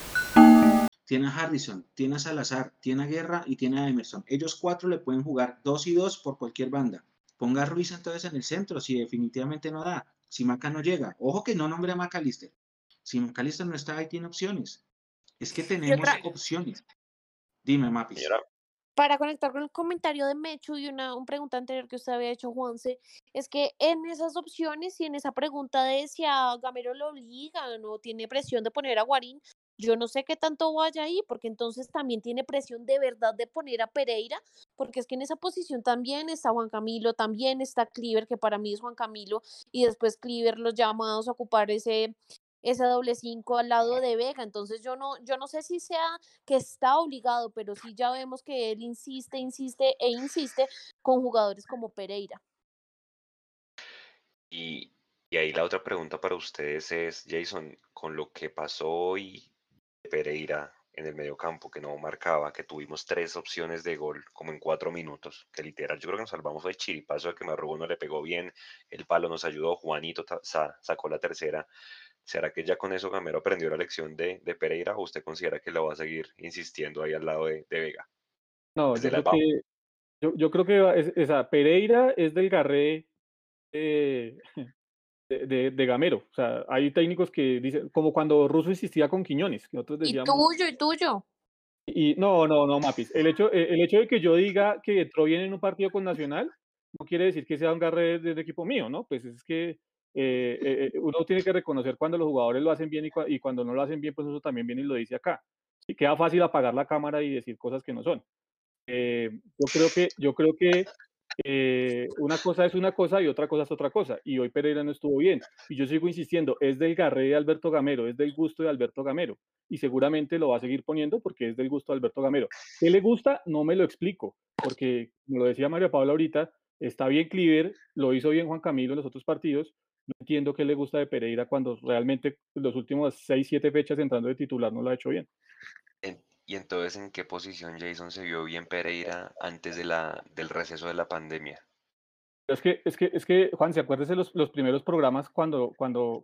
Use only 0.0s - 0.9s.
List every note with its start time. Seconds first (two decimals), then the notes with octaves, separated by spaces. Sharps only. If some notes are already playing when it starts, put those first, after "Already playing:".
0.15 F#6
0.36 A#3 D#4 G5
0.63 A3